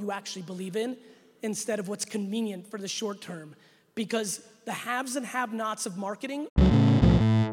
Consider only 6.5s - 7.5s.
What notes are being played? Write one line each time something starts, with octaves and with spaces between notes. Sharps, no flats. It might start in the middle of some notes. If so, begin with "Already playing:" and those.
C#2 F#3
A2 C#3
B1 A2 F3
A2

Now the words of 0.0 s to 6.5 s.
you actually believe in instead of what's convenient for the short term because the haves and have nots of marketing